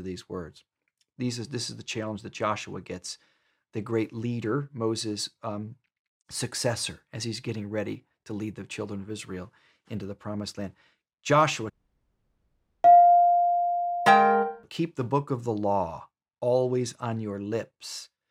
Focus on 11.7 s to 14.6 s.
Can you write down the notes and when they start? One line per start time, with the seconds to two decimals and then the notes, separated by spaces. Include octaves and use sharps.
12.84 F5
14.06 G#3 A#4 G5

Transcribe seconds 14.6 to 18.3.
keep the book of the law always on your lips